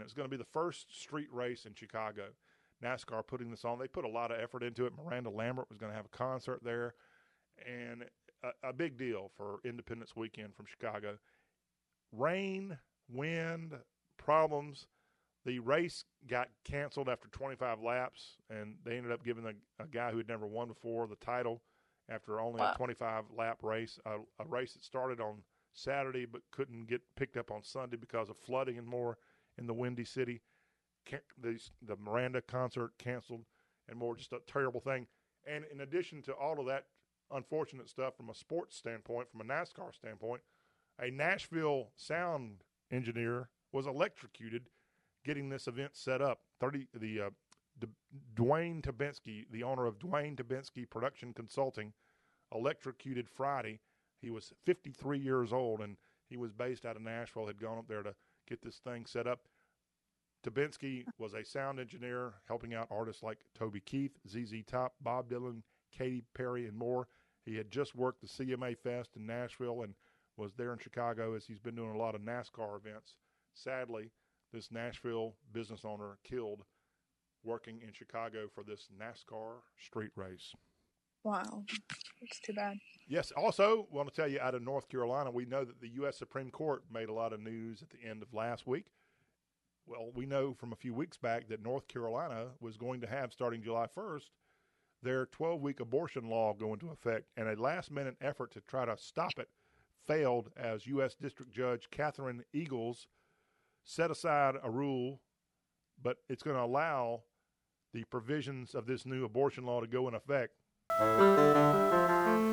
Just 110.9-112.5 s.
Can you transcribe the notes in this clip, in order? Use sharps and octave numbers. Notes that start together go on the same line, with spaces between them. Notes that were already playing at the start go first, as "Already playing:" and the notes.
Already playing: E5
A2
G3
D3
D3
G3
F3
F3
A3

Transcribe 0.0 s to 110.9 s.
It's going to be the first street race in Chicago. NASCAR putting this on. They put a lot of effort into it. Miranda Lambert was going to have a concert there, and a, a big deal for Independence Weekend from Chicago. Rain, wind, problems. The race got canceled after 25 laps, and they ended up giving a, a guy who had never won before the title after only Wow. a 25 lap race. A, a race that started on Saturday but couldn't get picked up on Sunday because of flooding and more in the Windy City. Can, the, the Miranda concert canceled and more. Just a terrible thing. And in addition to all of that unfortunate stuff from a sports standpoint, from a NASCAR standpoint, a Nashville sound engineer was electrocuted getting this event set up. Thirty the uh, D- Dwayne Tabinski, the owner of Dwayne Tabinski Production Consulting, electrocuted Friday. He was 53 years old and he was based out of Nashville. Had gone up there to get this thing set up. Tabinski was a sound engineer helping out artists like Toby Keith, ZZ Top, Bob Dylan, Katy Perry, and more. He had just worked the CMA Fest in Nashville and was there in Chicago as he's been doing a lot of NASCAR events. Sadly, this Nashville business owner killed working in Chicago for this NASCAR street race. Wow. It's too bad. Yes. Also, want to tell you out of North Carolina, we know that the U.S. Supreme Court made a lot of news at the end of last week. Well, we know from a few weeks back that North Carolina was going to have, starting July 1st, their 12 week abortion law go into effect, and a last minute effort to try to stop it failed as U.S. District Judge Catherine Eagles set aside a rule, but it's going to allow the provisions of this new abortion law to go in effect